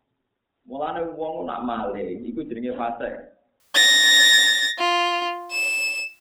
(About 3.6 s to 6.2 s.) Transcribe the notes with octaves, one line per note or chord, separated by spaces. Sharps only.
A6 A#6
F4
E7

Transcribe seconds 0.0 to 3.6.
Mulane wong nak maling iku jenenge fase.